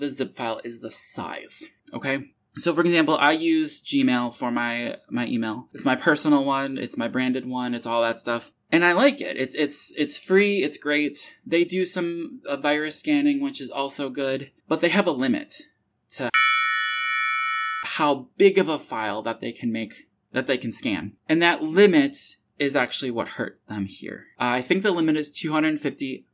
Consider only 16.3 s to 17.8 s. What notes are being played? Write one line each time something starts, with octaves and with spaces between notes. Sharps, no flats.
E6 F#6 A6 A#6 C#7 D7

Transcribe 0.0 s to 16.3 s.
a zip file is the size. Okay, so for example, I use Gmail for my my email. It's my personal one. It's my branded one. It's all that stuff, and I like it. It's it's it's free. It's great. They do some uh, virus scanning, which is also good, but they have a limit to